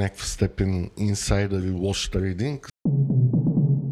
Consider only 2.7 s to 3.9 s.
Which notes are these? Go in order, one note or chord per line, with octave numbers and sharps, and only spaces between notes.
C#3
B2
D3
D3
C#3